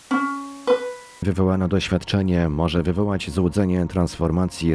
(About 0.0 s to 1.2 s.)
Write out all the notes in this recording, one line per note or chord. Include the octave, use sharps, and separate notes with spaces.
C#4
B4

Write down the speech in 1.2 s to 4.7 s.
wywołane doświadczenie może wywołać złudzenie transformacji